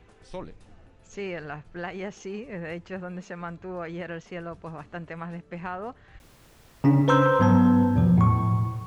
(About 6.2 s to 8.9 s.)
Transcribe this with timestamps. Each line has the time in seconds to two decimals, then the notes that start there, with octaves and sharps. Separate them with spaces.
6.84 C#3 C#4 D4
7.08 B4 C5 A#5 C6 E6 G6
7.39 G#2 F#3 B3 B4 A5
7.96 E2 B2 F3
8.18 A2 C#6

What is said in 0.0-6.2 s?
sole. Sí, en las playas sí, de hecho es donde se mantuvo ayer el cielo pues bastante más despejado.